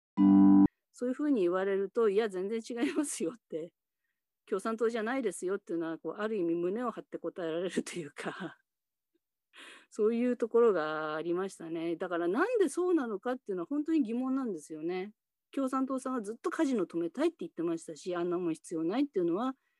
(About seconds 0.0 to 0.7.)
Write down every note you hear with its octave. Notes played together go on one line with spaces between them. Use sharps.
G3 B3 D4 B5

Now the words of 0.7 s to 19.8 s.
そういうふうに言われるといや全然違いますよって共産党じゃないですよっていうのはこうある意味胸を張って答えられるというかそういうところがありましたねだからなんでそうなのかっていうのは本当に疑問なんですよね。共産党さんはずっとカジノ止めたいって言ってましたしあんなもん必要ないっていうのは